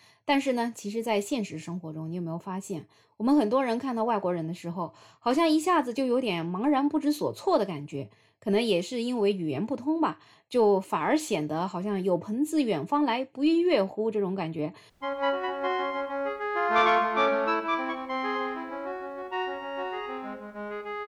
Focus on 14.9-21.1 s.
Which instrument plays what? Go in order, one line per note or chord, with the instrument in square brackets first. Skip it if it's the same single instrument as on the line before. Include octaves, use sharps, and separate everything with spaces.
[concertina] C#4 C6
C#4
B5
F#4
B5
C#4
F#4 C6
C#4
C#4
C#4
G#4
G#4
F4
A3
D6
F4 C#6
A3
C#4 D6
A3
E4 E6
E4 D6
C4
C#6
C4
C4 C6
G#4
C4
E4
C#4
F#4
C#4
F#4
F#4 A#5
C#4
C#4
F#4
G#4
C4
G#3
G#3
G#3
G#4
G#4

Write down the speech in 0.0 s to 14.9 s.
但是呢，其实，在现实生活中，你有没有发现，我们很多人看到外国人的时候，好像一下子就有点茫然不知所措的感觉。可能也是因为语言不通吧，就反而显得好像有朋自远方来，不亦乐乎这种感觉，